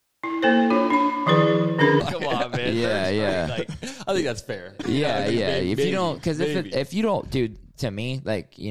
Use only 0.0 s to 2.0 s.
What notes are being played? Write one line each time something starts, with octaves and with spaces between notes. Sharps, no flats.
E4
A#3 A4 C5
D4 F4 C#5
D4 B5
D#3 F3 E4 G#4 B4
D3 C#4 D4 G#4 A#4 B5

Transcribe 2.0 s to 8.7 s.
yeah. Come on, man. Yeah, yeah. Like, I think that's fair. yeah, think yeah. maybe- if you don't, because if it, if you don't, dude, to me, like you